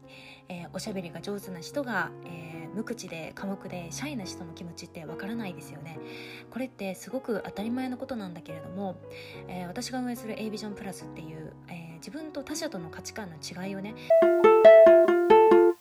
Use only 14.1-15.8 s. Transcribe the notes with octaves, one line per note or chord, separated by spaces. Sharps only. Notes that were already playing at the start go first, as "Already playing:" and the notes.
Already playing: E5
F4
A4
E5
F4
F4
A4
F4